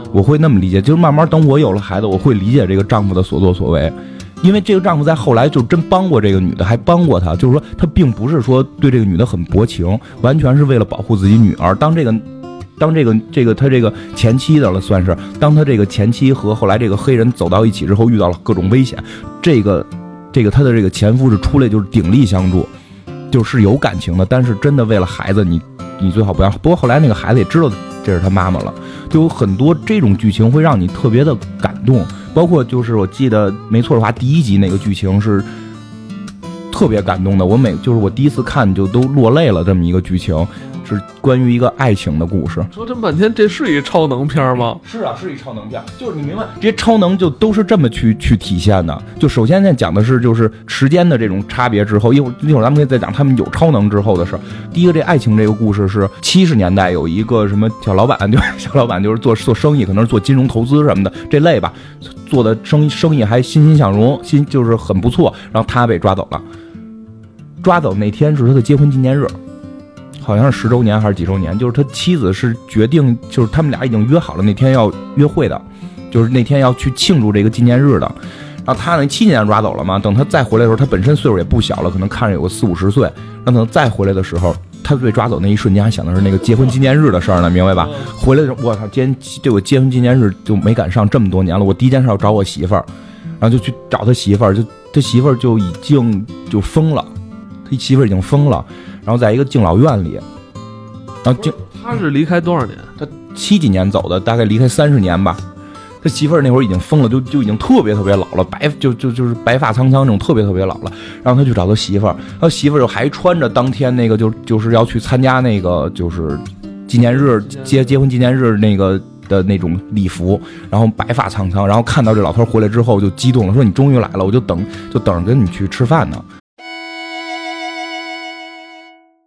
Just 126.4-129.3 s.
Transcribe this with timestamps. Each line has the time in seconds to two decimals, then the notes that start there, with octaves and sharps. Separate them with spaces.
126.61 E4 F#5